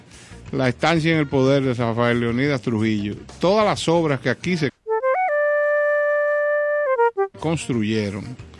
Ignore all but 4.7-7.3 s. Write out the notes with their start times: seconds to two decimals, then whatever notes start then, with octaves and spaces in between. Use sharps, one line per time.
4.87 A4
5.02 C5
5.15 F#5
5.28 D5
6.86 C5
6.97 A#4
7.17 G4